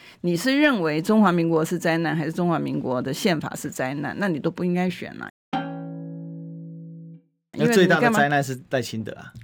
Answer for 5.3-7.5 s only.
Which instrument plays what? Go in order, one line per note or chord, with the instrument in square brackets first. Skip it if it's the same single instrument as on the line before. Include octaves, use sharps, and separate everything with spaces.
[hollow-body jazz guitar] E3 C#4 G5